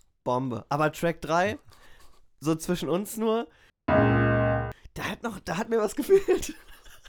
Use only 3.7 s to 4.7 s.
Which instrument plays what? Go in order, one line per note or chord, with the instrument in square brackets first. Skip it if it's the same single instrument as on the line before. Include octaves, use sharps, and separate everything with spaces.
[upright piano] C#2 A#2 B5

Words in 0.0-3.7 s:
Bombe. Aber Track 3, so zwischen uns nur,